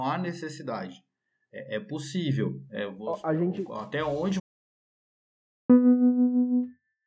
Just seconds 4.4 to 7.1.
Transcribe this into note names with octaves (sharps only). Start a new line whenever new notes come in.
B3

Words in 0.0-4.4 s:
há necessidade. É, é possível. É, você, a gente... Até onde